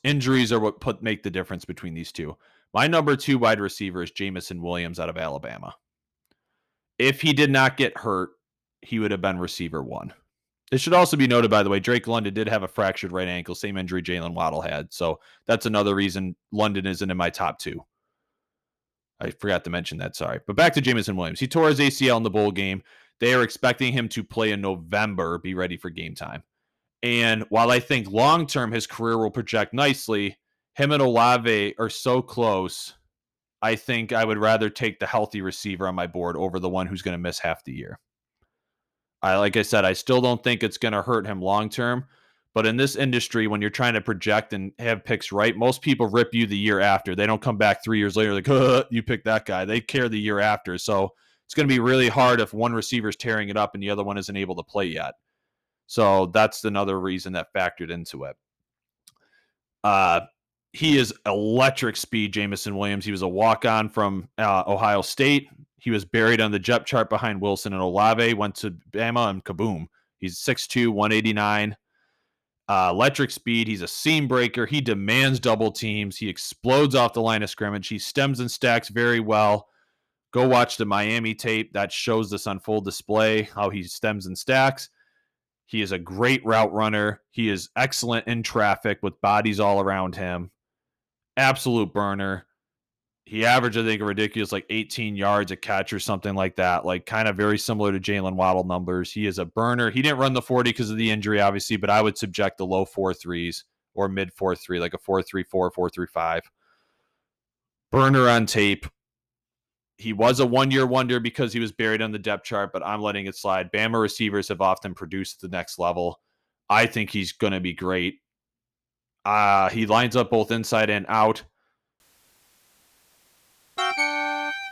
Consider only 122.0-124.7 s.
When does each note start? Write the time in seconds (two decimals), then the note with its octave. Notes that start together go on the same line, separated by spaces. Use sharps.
123.78 F#4 F5 G5 E6
123.98 D4 C#7